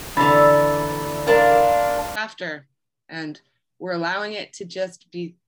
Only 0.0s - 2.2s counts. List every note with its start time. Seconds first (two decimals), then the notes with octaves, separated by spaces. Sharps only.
0.17 D3 E3 D4 A#5 B5 A6
1.27 D4 A#4 F5 A5 C6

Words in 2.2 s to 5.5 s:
after and we're allowing it to just be